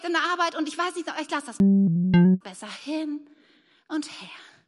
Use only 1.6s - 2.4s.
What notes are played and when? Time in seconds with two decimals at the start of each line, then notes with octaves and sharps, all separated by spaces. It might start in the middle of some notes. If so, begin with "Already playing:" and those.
Already playing: G3
1.87 E3
1.96 F3
2.04 F#3
2.14 F3
2.25 F#3